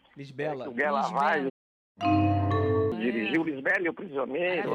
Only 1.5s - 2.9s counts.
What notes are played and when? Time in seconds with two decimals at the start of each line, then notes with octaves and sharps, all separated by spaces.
2.01 G2 C3 C4 D#4 F5
2.51 A2 A4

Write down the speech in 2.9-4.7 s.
dirigiu Lisbela e o Prisioneiro.